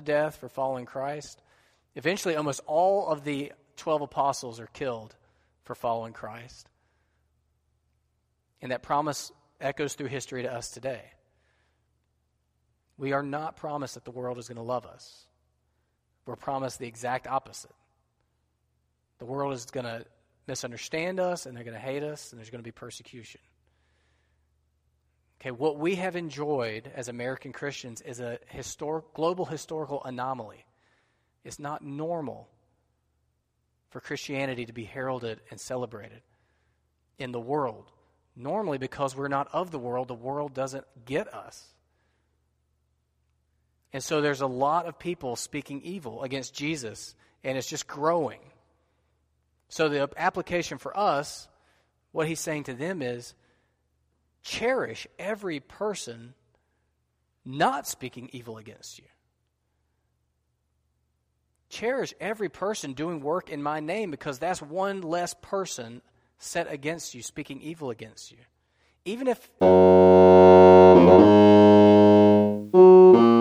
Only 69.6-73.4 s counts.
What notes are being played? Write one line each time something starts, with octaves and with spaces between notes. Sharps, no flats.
F#2
F2
F#2
G#2
F#3
A#2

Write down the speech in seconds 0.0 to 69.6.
to death for following Christ. Eventually, almost all of the 12 apostles are killed for following Christ. And that promise echoes through history to us today. We are not promised that the world is going to love us. We're promised the exact opposite. The world is going to misunderstand us and they're going to hate us and there's going to be persecution. Okay, what we have enjoyed as American Christians is a historic, global historical anomaly. It's not normal for Christianity to be heralded and celebrated in the world. Normally, because we're not of the world, the world doesn't get us. And so there's a lot of people speaking evil against Jesus, and it's just growing. So the application for us, what he's saying to them is cherish every person not speaking evil against you. Cherish every person doing work in my name because that's one less person set against you, speaking evil against you. Even if